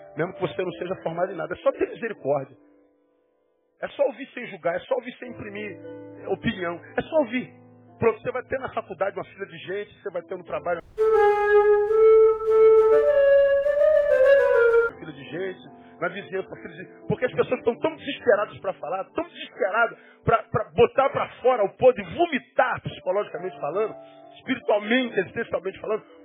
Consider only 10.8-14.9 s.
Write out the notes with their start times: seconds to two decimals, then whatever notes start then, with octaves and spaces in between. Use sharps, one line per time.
10.98 A4
11.13 G#4
11.87 A4
12.47 A4
12.76 A4
12.91 D5
13.06 D5
13.10 C#5
13.64 D5
13.79 D#5
13.94 D5
14.09 C5
14.23 C#5
14.38 B4
14.54 A#4
14.68 A#4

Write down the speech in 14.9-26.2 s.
uma fila de gente, na vizinhança uma fila de gente. Porque as pessoas estão tão desesperadas para falar, tão desesperadas para botar para fora o poder, vomitar, psicologicamente falando, espiritualmente, existencialmente falando,